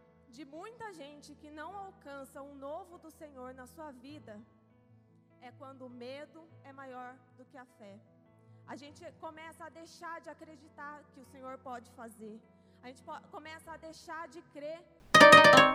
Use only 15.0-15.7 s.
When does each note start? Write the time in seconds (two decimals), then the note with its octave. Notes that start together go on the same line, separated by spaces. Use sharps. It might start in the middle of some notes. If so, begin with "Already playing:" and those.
15.14 D#5
15.20 D#4 D5
15.32 D#4 D#5
15.44 D5
15.53 C4 C#5